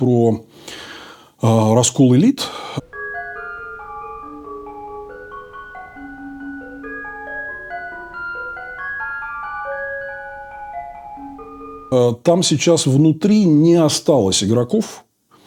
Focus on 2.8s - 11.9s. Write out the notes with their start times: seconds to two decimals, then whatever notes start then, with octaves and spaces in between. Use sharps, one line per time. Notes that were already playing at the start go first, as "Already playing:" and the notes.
Already playing: B4
2.93 G#4 G#6
3.14 F5 F#6
3.36 A4 F6
3.58 A4
3.79 G#5 D6
4.02 A4
4.23 D4
4.44 G#4
4.66 G#5
4.88 G#4
5.09 B4 F#6
5.32 C#6
5.53 C#6 F#6
5.75 F#5
5.96 C#4 F#6
6.18 C#4
6.40 C#4 F#6
6.61 B4
6.83 A4 G#6
7.05 G#5
7.27 D5 G#6
7.48 F#4
7.70 F5 F#6
7.92 F4
8.13 F4 F6
8.35 B4
8.57 F#5 F#6
8.78 C#6 G#6
9.00 A5 F6
9.22 A5 D6
9.43 G#5 F#6
9.65 C#5
9.72 G#6
9.86 C#5
10.01 F#6
10.09 G#5
10.29 G#5
10.51 G#5
10.73 F5
10.95 G#5
11.17 C#4
11.39 A4
11.60 A4